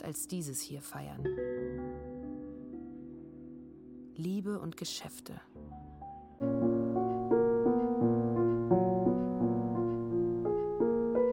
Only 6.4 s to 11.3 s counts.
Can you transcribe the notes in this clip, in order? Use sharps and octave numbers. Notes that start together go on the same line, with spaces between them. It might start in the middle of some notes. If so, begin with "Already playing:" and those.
Already playing: A#2 C#4
A#2
F#4
A#3
B3
A#2
F4
F#3
B3
A#2
F4
F3
G#4
A#3
B4